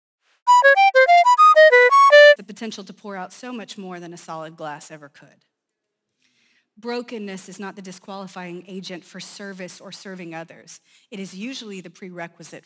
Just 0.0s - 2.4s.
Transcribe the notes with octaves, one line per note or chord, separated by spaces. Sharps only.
B5
C#5
G5
C5
F5
B5
D#6
D#5
B4
C#6
D5